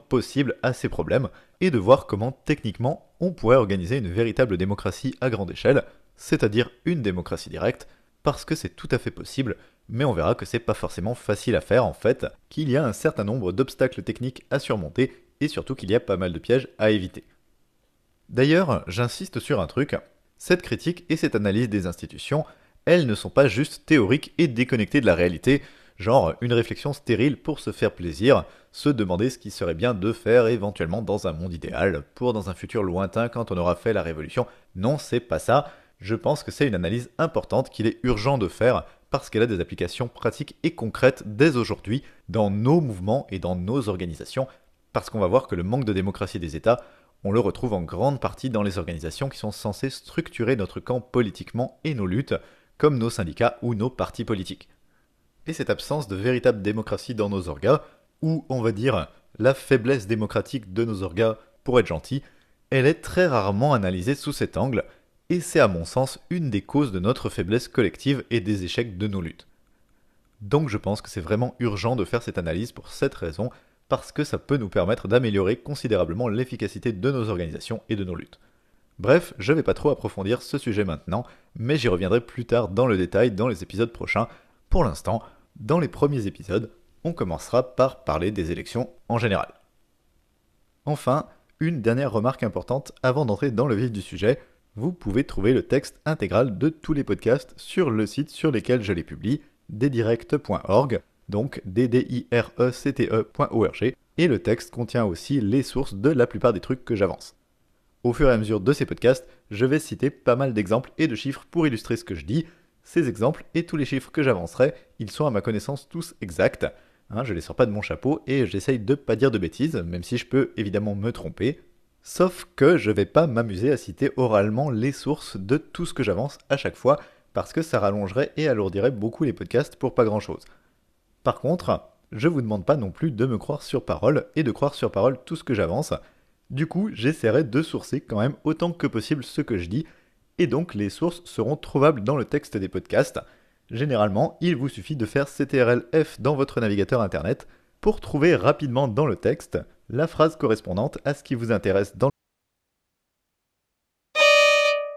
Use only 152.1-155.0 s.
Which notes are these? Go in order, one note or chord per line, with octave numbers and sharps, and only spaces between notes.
D5 D#5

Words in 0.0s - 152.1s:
possibles à ces problèmes et de voir comment techniquement on pourrait organiser une véritable démocratie à grande échelle, c'est-à-dire une démocratie directe, parce que c'est tout à fait possible, mais on verra que c'est pas forcément facile à faire en fait, qu'il y a un certain nombre d'obstacles techniques à surmonter et surtout qu'il y a pas mal de pièges à éviter. D'ailleurs, j'insiste sur un truc, cette critique et cette analyse des institutions, elles ne sont pas juste théoriques et déconnectées de la réalité, genre une réflexion stérile pour se faire plaisir, se demander ce qui serait bien de faire éventuellement dans un monde idéal, pour dans un futur lointain quand on aura fait la révolution. Non, c'est pas ça. Je pense que c'est une analyse importante qu'il est urgent de faire parce qu'elle a des applications pratiques et concrètes dès aujourd'hui dans nos mouvements et dans nos organisations, parce qu'on va voir que le manque de démocratie des États, on le retrouve en grande partie dans les organisations qui sont censées structurer notre camp politiquement et nos luttes, comme nos syndicats ou nos partis politiques et cette absence de véritable démocratie dans nos orgas, ou on va dire la faiblesse démocratique de nos orgas pour être gentil, elle est très rarement analysée sous cet angle, et c'est à mon sens une des causes de notre faiblesse collective et des échecs de nos luttes. Donc je pense que c'est vraiment urgent de faire cette analyse pour cette raison, parce que ça peut nous permettre d'améliorer considérablement l'efficacité de nos organisations et de nos luttes. Bref, je vais pas trop approfondir ce sujet maintenant, mais j'y reviendrai plus tard dans le détail dans les épisodes prochains. Pour l'instant, dans les premiers épisodes, on commencera par parler des élections en général. Enfin, une dernière remarque importante avant d'entrer dans le vif du sujet, vous pouvez trouver le texte intégral de tous les podcasts sur le site sur lesquels je les publie, ddirect.org, donc ddirecte.org, et le texte contient aussi les sources de la plupart des trucs que j'avance. Au fur et à mesure de ces podcasts, je vais citer pas mal d'exemples et de chiffres pour illustrer ce que je dis. Ces exemples et tous les chiffres que j'avancerai, ils sont à ma connaissance tous exacts. Hein, je les sors pas de mon chapeau et j'essaye de pas dire de bêtises, même si je peux évidemment me tromper. Sauf que je vais pas m'amuser à citer oralement les sources de tout ce que j'avance à chaque fois, parce que ça rallongerait et alourdirait beaucoup les podcasts pour pas grand chose. Par contre, je vous demande pas non plus de me croire sur parole et de croire sur parole tout ce que j'avance. Du coup, j'essaierai de sourcer quand même autant que possible ce que je dis, et donc les sources seront trouvables dans le texte des podcasts. Généralement, il vous suffit de faire CTRL-F dans votre navigateur internet pour trouver rapidement dans le texte la phrase correspondante à ce qui vous intéresse dans